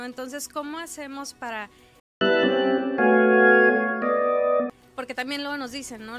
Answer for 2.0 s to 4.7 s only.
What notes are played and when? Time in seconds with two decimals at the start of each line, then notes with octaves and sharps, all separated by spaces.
2.21 G3 B3 E4 E5 A5 F#6
2.43 C4 C#4 G4
2.98 A3 B3 F#4 C#5 F5 G#5
4.02 B3 D5 D#5